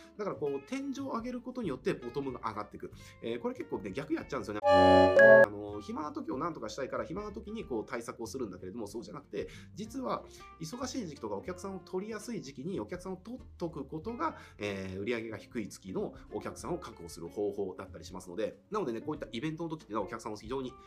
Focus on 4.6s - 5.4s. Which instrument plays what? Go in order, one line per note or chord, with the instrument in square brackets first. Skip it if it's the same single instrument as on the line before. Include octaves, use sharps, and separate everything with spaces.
[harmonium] F#2 D5 G#5
[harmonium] C3 A3 [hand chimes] C#5 G#6